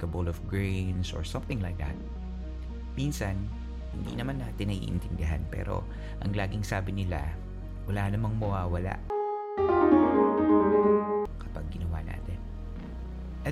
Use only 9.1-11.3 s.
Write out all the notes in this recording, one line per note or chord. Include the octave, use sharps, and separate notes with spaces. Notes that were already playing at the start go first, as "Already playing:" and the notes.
Already playing: G#4
G4
F4
D#4
C#4
A#3
G#3
D#4
G#3
G3
G#3
G#3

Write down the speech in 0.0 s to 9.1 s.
a bowl of grains or something like that. Minsan, hindi naman natin naiintindihan pero ang laging sabi nila, wala namang mawawala